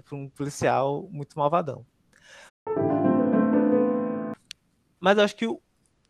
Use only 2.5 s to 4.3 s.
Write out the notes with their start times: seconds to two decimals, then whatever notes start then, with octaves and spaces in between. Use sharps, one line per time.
2.67 A4
2.76 A1 G2 D3 E4 G4
2.90 D4 F4
3.04 A3 C4
3.18 B3
3.33 A3 C4
3.53 B3 D4
3.72 B3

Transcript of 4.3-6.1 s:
Mas eu acho que o.